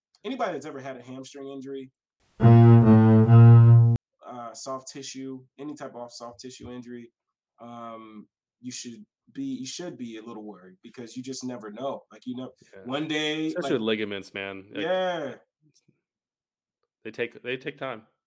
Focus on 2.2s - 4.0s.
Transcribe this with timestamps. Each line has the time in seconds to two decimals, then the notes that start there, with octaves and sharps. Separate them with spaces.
2.42 A#2
2.85 A2
3.28 A#2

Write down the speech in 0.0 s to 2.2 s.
anybody that's ever had a hamstring injury